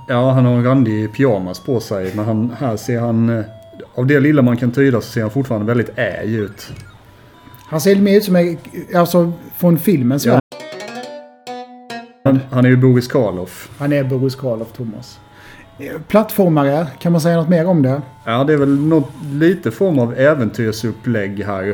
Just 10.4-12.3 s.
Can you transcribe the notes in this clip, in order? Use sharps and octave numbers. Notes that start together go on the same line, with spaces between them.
D4
D#4
F#3
G#3
A#3
B3
D4
B3
A#3